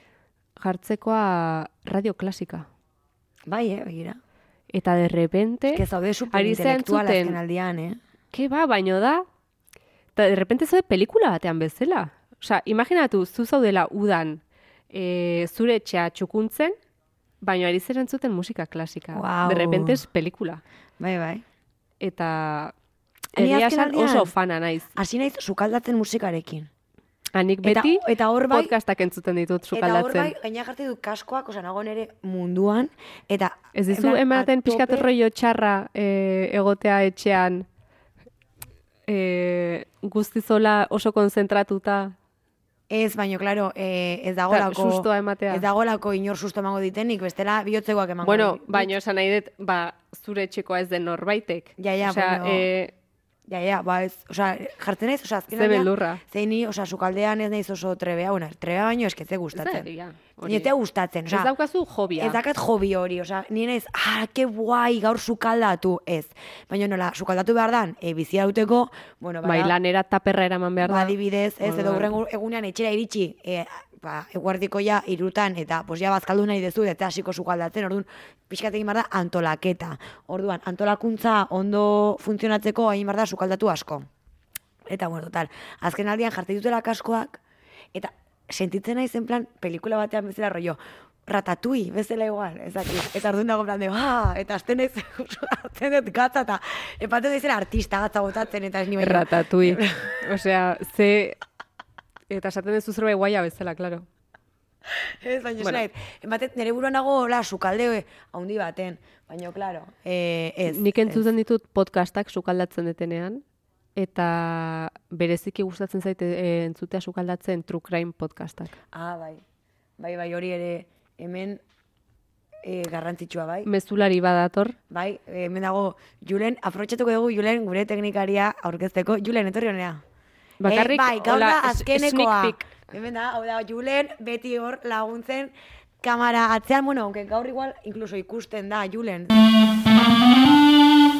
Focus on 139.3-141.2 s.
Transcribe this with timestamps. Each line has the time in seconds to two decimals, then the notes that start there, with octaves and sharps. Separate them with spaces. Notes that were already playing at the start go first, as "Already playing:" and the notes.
Already playing: A3
139.86 A3
139.97 A#3
140.10 A#3
140.22 B3
140.33 C4
140.45 D4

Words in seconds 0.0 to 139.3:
jartzekoa radio klasika. Bai, eh, begira. Eta de repente... Que zaude super ari zera intelektual entzuten. azken aldian, eh? Ke ba, baino da, eta de repente zaude pelikula batean bezala. Osea, imaginatu, zu zaudela udan e, zure etxea txukuntzen, baino ari zera entzuten musika klasika. Guau. De repente es pelikula. Bai, bai. Eta egia aldian- oso fana naiz. Hasi naiz sukaldatzen musikarekin. Anik Eta- beti eta hor bai- podcastak entzuten ditut Eta hor sukaldatzen. bai, gaina jartzen dut kaskoak, osa nago nere munduan, eta... Ez dizu ematen pixkat rollo txarra e, egotea etxean e, guztizola oso konzentratuta Ez, baino, claro, eh, ez dagolako... sustoa ematea. Ez dagolako inor susto emango ditenik, bestela bihotzekoak emango Bueno, dit. baino esan nahi dut, ba, zure etxekoa ez den norbaitek. Ja, ja, Osea, bueno. eh, Ja, ja, ba, ez, osea, jartzen ez, osea, azken Ze aldean, beldurra. Zein ni, osea, sukaldean ez naiz oso trebea, bueno, trebea baino esketze gustatzen. Ez da, ja, Ni ez gustatzen, ez osea, daukazu jobia. Ez dakat hobi hori, osea, ni naiz, ah, ke guai, gaur sukaldatu, ez. Baina nola, sukaldatu behar dan, e, bizia duteko, bueno, Bai, lanera taperra eraman behar da. Ba, adibidez, ez, edo hurrengo egunean etxera iritsi, e, ba, eguardiko ja irutan, eta pos ja bazkaldu nahi dezu, eta hasiko sukaldatzen, orduan, pixkat egin behar da antolaketa. Orduan, antolakuntza ondo funtzionatzeko egin behar da sukaldatu asko. Eta, bueno, total, azken aldian jartzen dutela kaskoak, eta sentitzen naiz en plan, pelikula batean bezala rollo, ratatui, bezala igual, ez dakit. Eta orduan dago plan de, ah, eta azten naiz, hartzen dut gatza, eta epaten daizela artista gatza botatzen, eta ez ni baino. Ratatui. Osea, ze... Eta esaten duzu zerbait guaia bezala, claro. Ez, baina Bueno. bueno. ematen, nire buruan nago, la, sukalde handi baten, baina, claro, eh, ez. Nik entzuten ditut podcastak sukaldatzen detenean, eta bereziki gustatzen zaite e, entzutea sukaldatzen True Crime podcastak. Ah, bai. Bai, bai, hori ere, hemen eh, garrantzitsua, bai. Mezulari badator, Bai, eh, hemen dago, Julen, aprobetxatuko dugu Julen gure teknikaria aurkezteko. Julen, etorri honea. Bakarrik, eh, bai, gaur da azkenekoa. Hemen da, hau da, Julen beti hor laguntzen kamara atzean, bueno, aunque gaur igual incluso ikusten da, Julen.